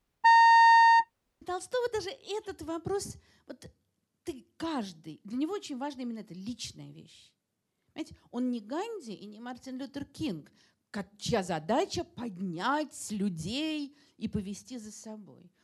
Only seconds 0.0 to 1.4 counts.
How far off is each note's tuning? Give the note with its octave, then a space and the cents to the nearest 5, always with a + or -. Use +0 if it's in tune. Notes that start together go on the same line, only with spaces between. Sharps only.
A#5 -25